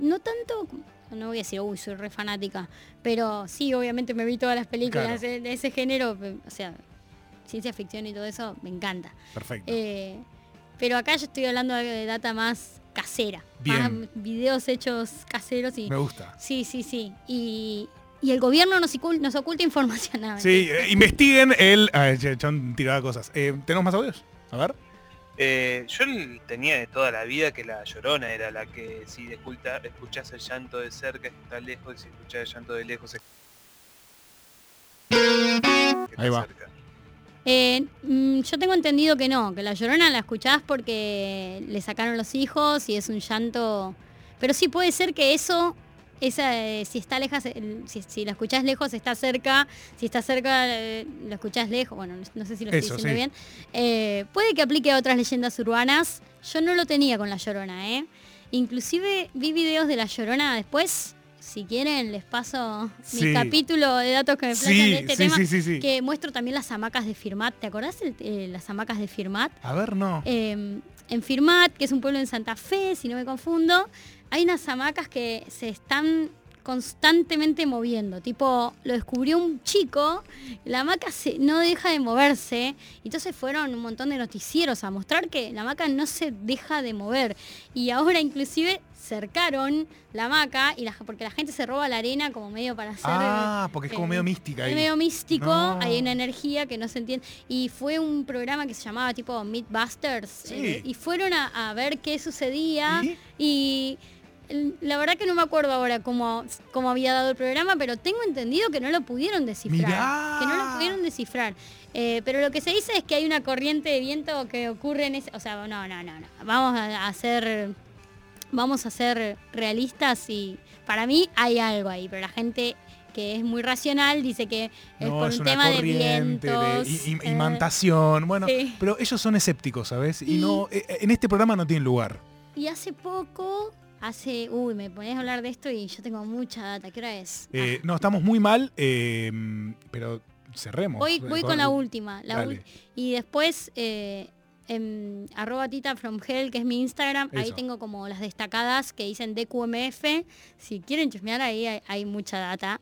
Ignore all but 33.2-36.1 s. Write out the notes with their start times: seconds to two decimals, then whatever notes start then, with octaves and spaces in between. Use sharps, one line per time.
35.12 A#3 A#4 B4
35.64 B3 C#4 F#4